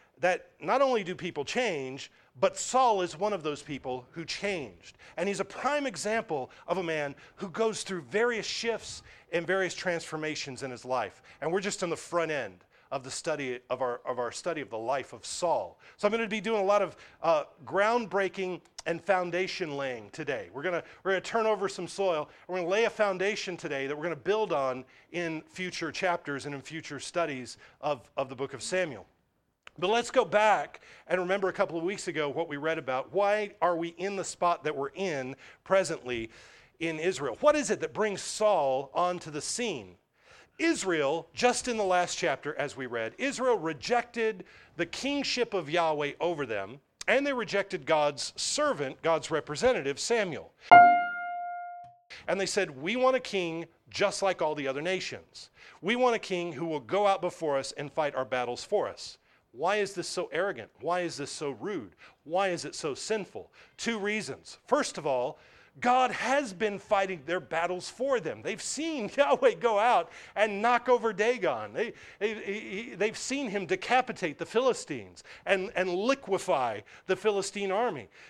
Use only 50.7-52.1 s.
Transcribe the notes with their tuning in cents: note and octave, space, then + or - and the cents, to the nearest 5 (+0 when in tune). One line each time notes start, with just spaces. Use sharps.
F5 +15